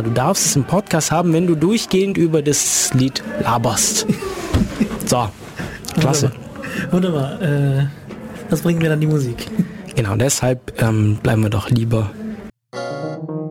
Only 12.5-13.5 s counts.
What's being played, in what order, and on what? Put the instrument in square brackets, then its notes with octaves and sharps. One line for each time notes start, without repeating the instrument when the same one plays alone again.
[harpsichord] B2 G#3 C#4 F4
[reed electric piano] D3
D#3
E3
D#3 F3